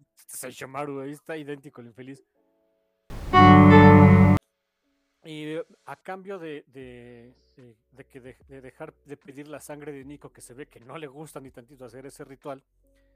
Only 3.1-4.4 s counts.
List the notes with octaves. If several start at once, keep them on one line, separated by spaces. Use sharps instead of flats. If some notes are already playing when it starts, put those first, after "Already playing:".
G2 D3 F#3 F#4
A4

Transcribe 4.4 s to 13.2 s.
Y a cambio de, de, que de, dejar de pedir la sangre de Nico, que se ve que no le gusta ni tantito hacer ese ritual,